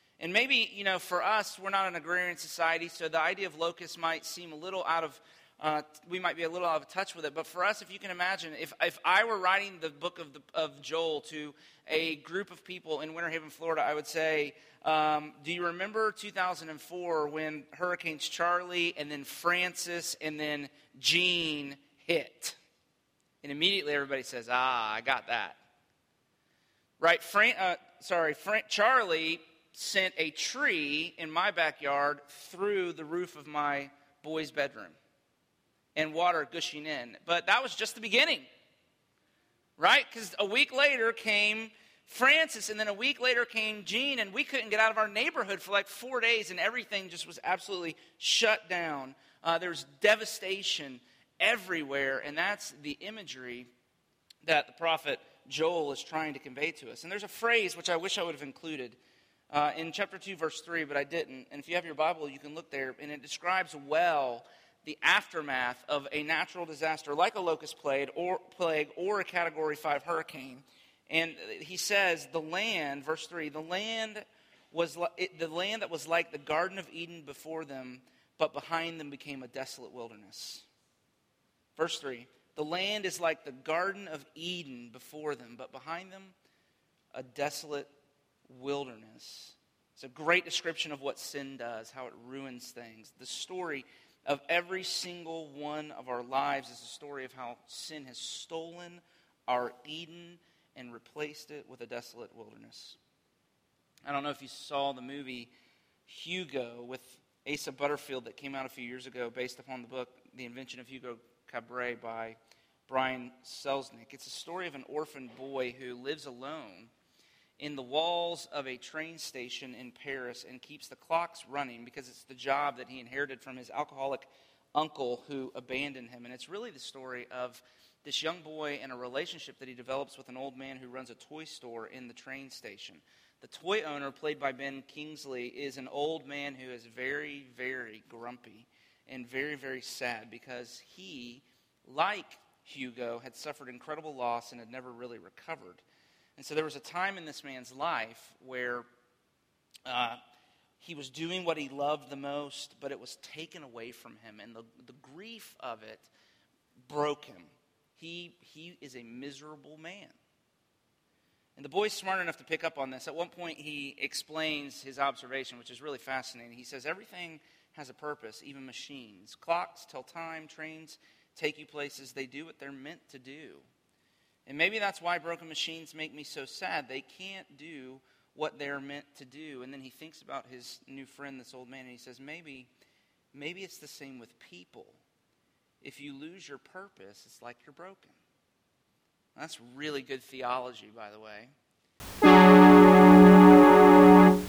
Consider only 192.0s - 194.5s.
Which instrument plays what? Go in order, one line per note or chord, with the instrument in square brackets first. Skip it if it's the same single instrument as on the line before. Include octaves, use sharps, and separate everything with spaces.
[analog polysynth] F#3 D4 G#4